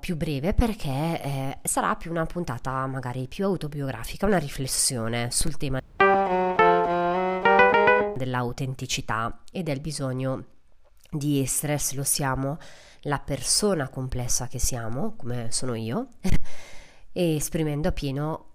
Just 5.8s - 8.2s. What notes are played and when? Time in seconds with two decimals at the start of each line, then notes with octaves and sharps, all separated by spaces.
6.00 G3 G4
6.29 F#3
6.59 F3 A4
6.88 F3
7.15 F#3
7.45 G3 A#4
7.59 B4
7.73 G#3 A#4
7.87 B4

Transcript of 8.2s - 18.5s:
dell'autenticità e del bisogno di essere, se lo siamo, la persona complessa che siamo, come sono io, e esprimendo appieno